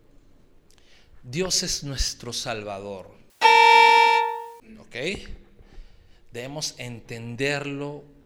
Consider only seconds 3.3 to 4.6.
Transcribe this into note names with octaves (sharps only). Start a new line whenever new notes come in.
A#4 A5